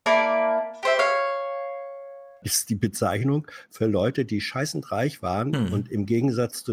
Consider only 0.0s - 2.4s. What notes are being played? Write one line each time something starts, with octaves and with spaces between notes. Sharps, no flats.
A#3 E4 D5 A5
G4 C5 E5
C#5 F5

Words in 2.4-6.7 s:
es die Bezeichnung für Leute, die scheißend reich waren Mhm. und im Gegensatz zu